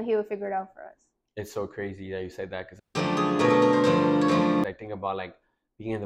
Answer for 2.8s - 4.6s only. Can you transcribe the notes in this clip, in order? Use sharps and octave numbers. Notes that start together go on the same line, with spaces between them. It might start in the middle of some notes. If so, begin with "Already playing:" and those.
F#2 D3 F3 A3 G4
G#4
B2 F#3 A3 A#4
A4
A#4
C5
G2 D3 F3 C5
C#5
F#2 D3 F3 A3 C5